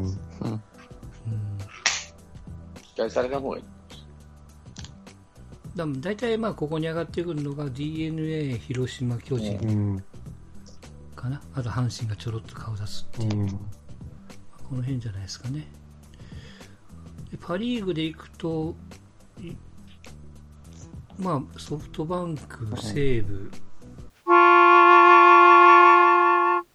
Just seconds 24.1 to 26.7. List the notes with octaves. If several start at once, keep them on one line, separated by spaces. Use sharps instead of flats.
F4 A5 C#6